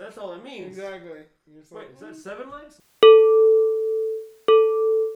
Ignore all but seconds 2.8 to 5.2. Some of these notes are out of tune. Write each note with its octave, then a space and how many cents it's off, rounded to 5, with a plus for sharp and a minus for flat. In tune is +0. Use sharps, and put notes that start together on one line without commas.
A4 +5
A4 +5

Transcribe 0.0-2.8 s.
That's all it means. exactly. You're just Wait, like, is that seven legs?